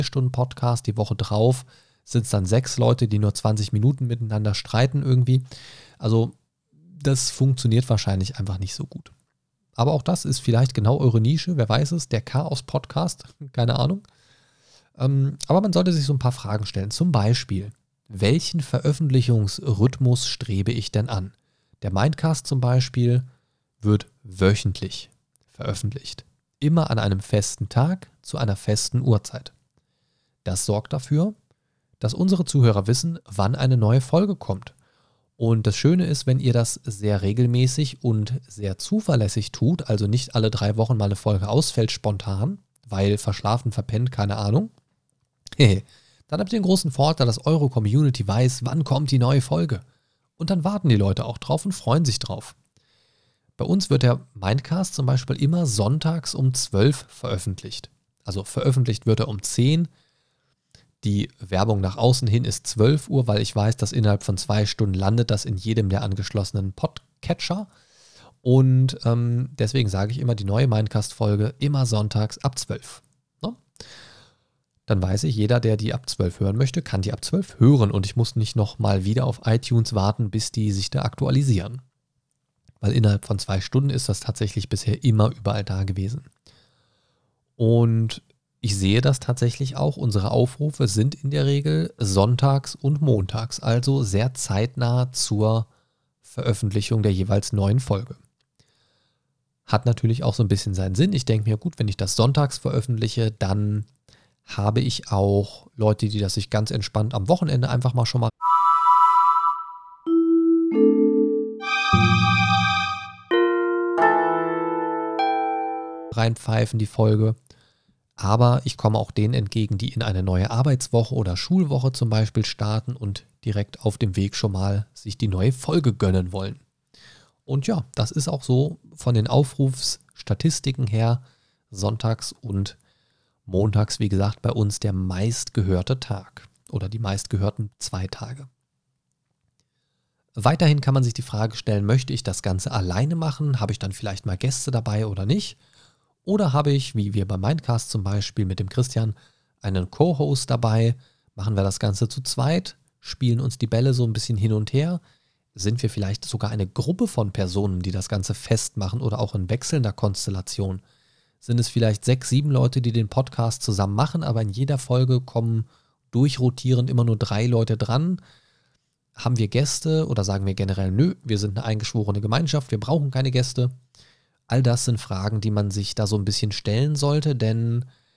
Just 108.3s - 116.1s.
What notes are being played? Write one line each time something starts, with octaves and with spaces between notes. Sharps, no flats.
B5 D6 E6
E4
A3 C4 D4 A4
G5 D6 D#6
F#2 A2 F3
F4 A#4
E3 A4
G5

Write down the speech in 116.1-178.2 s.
reinpfeifen, die Folge. Aber ich komme auch denen entgegen, die in eine neue Arbeitswoche oder Schulwoche zum Beispiel starten und direkt auf dem Weg schon mal sich die neue Folge gönnen wollen. Und ja, das ist auch so von den Aufrufsstatistiken her sonntags und montags, wie gesagt, bei uns der meistgehörte Tag oder die meistgehörten zwei Tage. Weiterhin kann man sich die Frage stellen, möchte ich das Ganze alleine machen? Habe ich dann vielleicht mal Gäste dabei oder nicht? Oder habe ich, wie wir bei Mindcast zum Beispiel mit dem Christian, einen Co-Host dabei? Machen wir das Ganze zu zweit? Spielen uns die Bälle so ein bisschen hin und her? Sind wir vielleicht sogar eine Gruppe von Personen, die das Ganze festmachen oder auch in wechselnder Konstellation? Sind es vielleicht sechs, sieben Leute, die den Podcast zusammen machen, aber in jeder Folge kommen durchrotierend immer nur drei Leute dran? Haben wir Gäste oder sagen wir generell, nö, wir sind eine eingeschworene Gemeinschaft, wir brauchen keine Gäste? All das sind Fragen, die man sich da so ein bisschen stellen sollte, denn